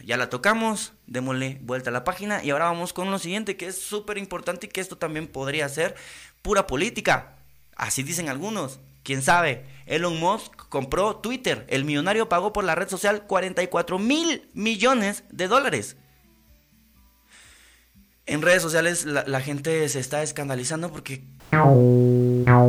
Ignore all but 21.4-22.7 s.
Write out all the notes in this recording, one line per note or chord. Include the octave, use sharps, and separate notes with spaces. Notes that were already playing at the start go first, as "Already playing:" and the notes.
D#3
C#3
B2
B2